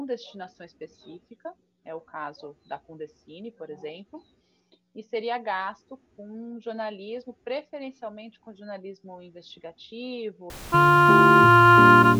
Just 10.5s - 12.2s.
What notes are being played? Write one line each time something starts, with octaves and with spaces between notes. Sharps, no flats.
D3 F4
A3 E4 G4
A#2
G3 A#3 D4 G4
F4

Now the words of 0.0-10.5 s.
destinação específica, é o caso da Fundecine, por exemplo, e seria gasto com jornalismo, preferencialmente com jornalismo investigativo,